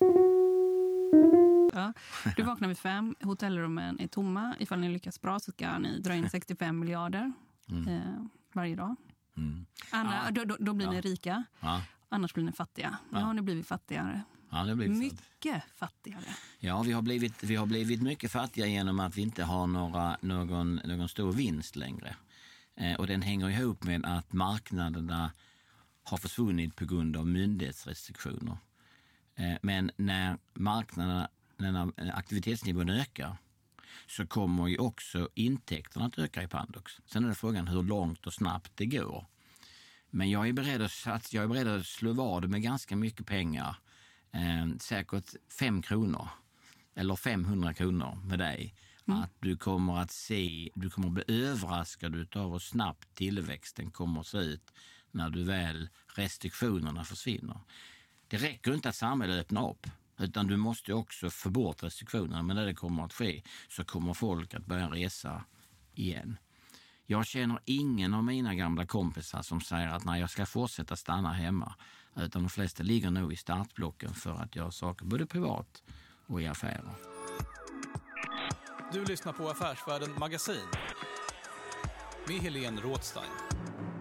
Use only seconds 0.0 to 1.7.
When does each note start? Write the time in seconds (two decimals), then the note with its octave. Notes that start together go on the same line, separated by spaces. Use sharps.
0.01 F#4
0.09 F4
0.16 F#4
1.13 D#4
1.22 E4
1.33 F4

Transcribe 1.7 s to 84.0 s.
Ja. Du vaknar vid fem, hotellrummen är tomma. Ifall ni lyckas bra så ska ni dra in 65 miljarder eh, varje dag. Mm. Anna, Ja. då, då, då blir Ja. ni rika, Ja, annars blir ni fattiga. Nu Ja. har ni blivit fattigare. ja det blir. Mycket fattigare. Ja, vi har, blivit, vi har blivit mycket fattiga genom att vi inte har några, någon, någon stor vinst längre. Eh, och den hänger ihop med att marknaderna har försvunnit på grund av myndighetsrestriktioner. Eh, men när marknaderna, när aktivitetsnivån ökar så kommer ju också intäkterna att öka i Pandox. Sen är det frågan hur långt och snabbt det går. Men jag är beredd att, sats, jag är beredd att slå vad med ganska mycket pengar. Eh, säkert fem kronor eller 500 kronor med dig. Att du kommer att se, du kommer att bli överraskad av hur snabbt tillväxten kommer att se ut när du väl restriktionerna försvinner. Det räcker inte att samhället öppnar upp. Utan du måste också få bort restriktionerna. Men när det kommer att ske så kommer folk att börja resa igen. Jag känner ingen av mina gamla kompisar som säger att nej, jag ska fortsätta stanna hemma. Utan de flesta ligger nog i startblocken för att göra saker både privat och i affärer. Du lyssnar på Affärsvärlden Magasin med Helene Rådstein.